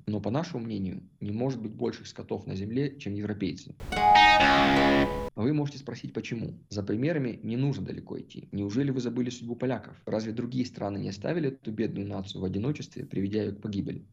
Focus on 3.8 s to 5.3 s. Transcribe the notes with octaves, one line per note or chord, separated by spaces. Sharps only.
G#3 F#5
D#4
C#2
B4